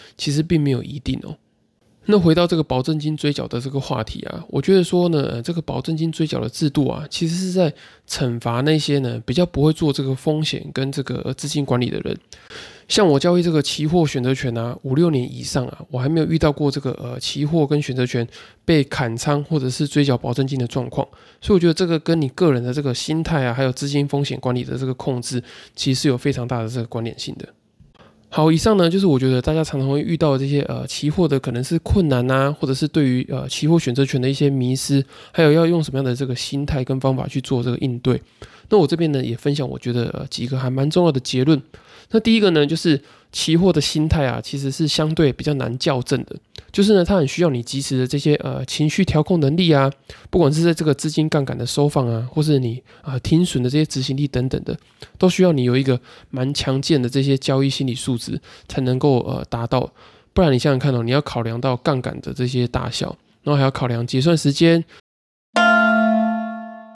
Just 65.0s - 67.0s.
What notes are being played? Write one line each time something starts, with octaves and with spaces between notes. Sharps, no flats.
A3 F4